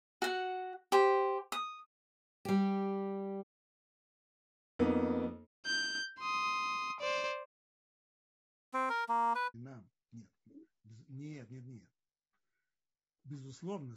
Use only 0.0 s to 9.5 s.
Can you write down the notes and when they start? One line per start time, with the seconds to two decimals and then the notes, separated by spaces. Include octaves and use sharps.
0.22 F#4 F#5
0.92 G4 C5
1.52 D#6
2.45 G3 G4
4.79 F2 A#3 B3 D#4
5.66 G6
6.20 C6 D#6
7.00 C5 D5
8.74 C4
8.90 A#4
9.09 A#3
9.35 B4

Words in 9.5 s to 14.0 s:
нам, нет, нет, нет, нет. Безусловно,